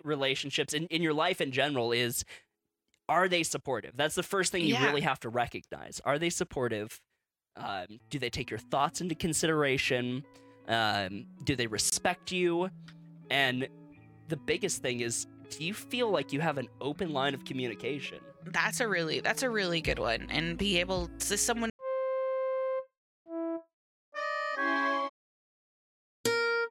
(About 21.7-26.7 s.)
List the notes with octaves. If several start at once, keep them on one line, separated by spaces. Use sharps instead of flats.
C5
E4
D5 D#5
C#4 E4 G4 G#5 C6 C#6
A#4